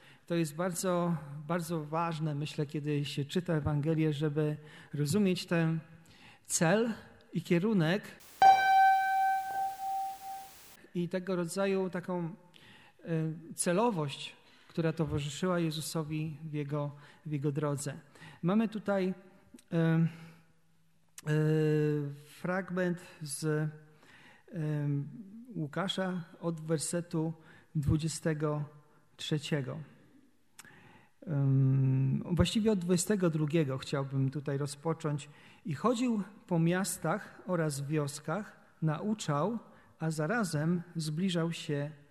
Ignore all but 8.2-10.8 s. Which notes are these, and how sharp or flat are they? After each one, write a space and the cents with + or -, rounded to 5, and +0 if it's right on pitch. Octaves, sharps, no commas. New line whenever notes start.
G5 -30
G5 -20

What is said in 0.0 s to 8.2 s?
To jest bardzo, bardzo ważne, myślę, kiedy się czyta Ewangelię, żeby rozumieć ten cel, i kierunek